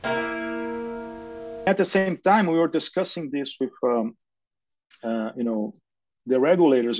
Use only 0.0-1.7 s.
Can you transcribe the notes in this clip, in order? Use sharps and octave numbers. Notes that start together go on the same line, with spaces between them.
A#3 E4 A#4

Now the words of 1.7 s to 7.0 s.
at the same time, we were discussing this with um, you know the regulators,